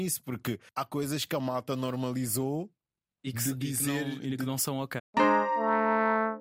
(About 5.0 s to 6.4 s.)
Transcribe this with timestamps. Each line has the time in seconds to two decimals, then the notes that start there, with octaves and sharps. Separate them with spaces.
5.17 G#3 D4 C5 A#5
5.58 A3